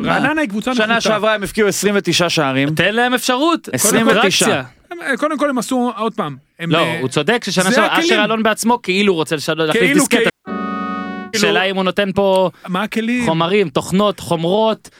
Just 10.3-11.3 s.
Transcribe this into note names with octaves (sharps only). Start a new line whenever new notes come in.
F#2 G3 A3 F#4 D#6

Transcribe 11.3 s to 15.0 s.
השאלה אם הוא נותן פה? חומרים, תוכנות, חומרות.